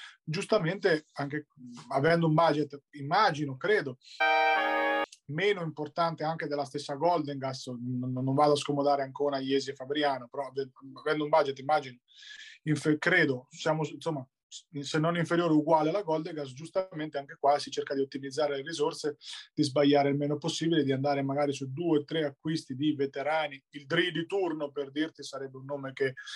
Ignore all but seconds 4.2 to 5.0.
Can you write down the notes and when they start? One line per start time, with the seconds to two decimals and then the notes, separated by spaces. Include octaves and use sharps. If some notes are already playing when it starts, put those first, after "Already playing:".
Already playing: D#4 A#4 E5 G5
4.53 A#3 D#4 G#4 C#5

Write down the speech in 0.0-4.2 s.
giustamente anche avendo un budget, immagino, credo,